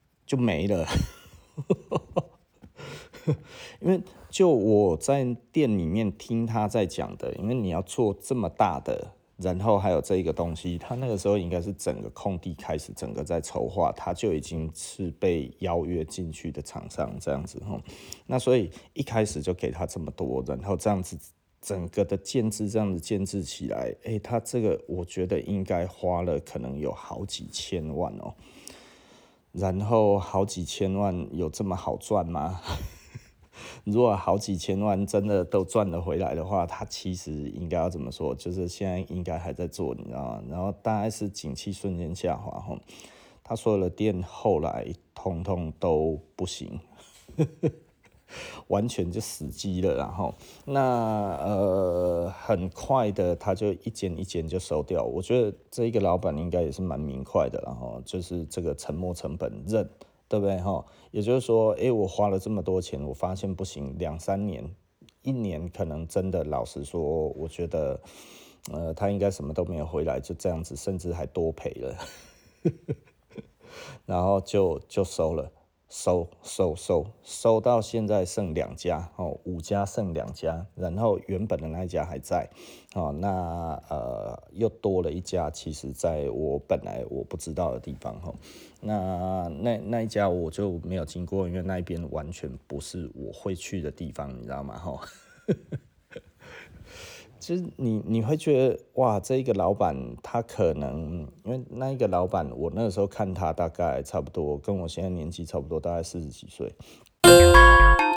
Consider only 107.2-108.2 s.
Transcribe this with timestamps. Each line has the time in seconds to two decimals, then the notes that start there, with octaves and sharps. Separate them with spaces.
107.24 E3 F4 C5
107.40 E2
107.54 A1 B5 C#6 G#6
107.80 G1
107.99 D#4 A5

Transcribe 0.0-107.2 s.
就没了，因为就我在店里面听他在讲的，因为你要做这么大的，然后还有这一个东西，他那个时候应该是整个空地开始，整个在筹划，他就已经是被邀约进去的厂商这样子哈。那所以一开始就给他这么多，然后这样子整个的建制这样子建制起来，诶，他这个我觉得应该花了可能有好几千万哦。然后好几千万有这么好赚吗？如果好几千万真的都赚了回来的话，他其实应该要怎么说？就是现在应该还在做，你知道吗？然后大概是景气瞬间下滑后，他所有的店后来通通都不行。完全就死机了，然后那呃很快的他就一间一间就收掉。我觉得这一个老板应该也是蛮明快的，然后就是这个沉没成本认，对不对哈？也就是说，诶，我花了这么多钱，我发现不行，两三年、一年可能真的老实说，我觉得呃他应该什么都没有回来，就这样子，甚至还多赔了，然后就就收了。收收收收到现在剩两家哦，五家剩两家，然后原本的那一家还在哦，那呃又多了一家，其实在我本来我不知道的地方哈，那那那一家我就没有经过，因为那边完全不是我会去的地方，你知道吗哈？其实你你会觉得哇，这一个老板他可能因为那一个老板，我那个时候看他大概差不多跟我现在年纪差不多，大概四十几岁。